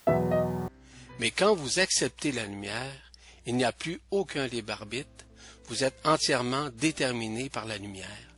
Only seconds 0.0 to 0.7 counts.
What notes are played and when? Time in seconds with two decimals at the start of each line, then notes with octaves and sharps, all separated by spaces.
0.07 E2 B2 F#3 B3 E5
0.31 D#5